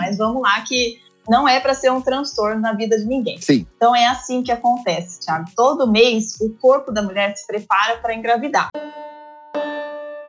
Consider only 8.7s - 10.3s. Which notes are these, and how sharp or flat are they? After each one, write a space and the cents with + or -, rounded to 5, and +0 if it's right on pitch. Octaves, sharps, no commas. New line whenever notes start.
D4 +30
D4 +10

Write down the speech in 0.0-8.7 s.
Mas vamos lá, que não é para ser um transtorno na vida de ninguém. Sim. Então é assim que acontece, Thiago. Todo mês o corpo da mulher se prepara para engravidar.